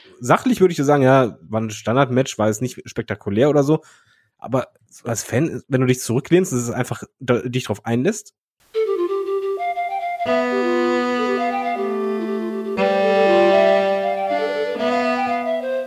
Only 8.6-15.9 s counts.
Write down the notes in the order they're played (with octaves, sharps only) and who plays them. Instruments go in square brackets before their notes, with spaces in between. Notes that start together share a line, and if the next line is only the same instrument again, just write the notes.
[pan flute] A4
G4
F4
G4
G4
G4
F5
F5
G5
F5
F5
[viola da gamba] B3 [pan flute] E5
[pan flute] G4
F4
A4
G4
F5
G5
F5
[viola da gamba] A3 [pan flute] G4
[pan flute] F4
G4
F4
G4
G4
[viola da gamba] G3 [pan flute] B4
[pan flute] C5
A4
A4
F4
E5
F5
G5
[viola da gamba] D4 [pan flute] F5
[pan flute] A4
B4
A4
B4
[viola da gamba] B3 [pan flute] E5
[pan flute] F5
E5
G5
F5
E5
C5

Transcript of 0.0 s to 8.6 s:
sachlich würde ich sagen, ja, war ein Standardmatch, war es nicht spektakulär oder so, aber als Fan, wenn du dich zurücklehnst, das ist einfach dich drauf einlässt,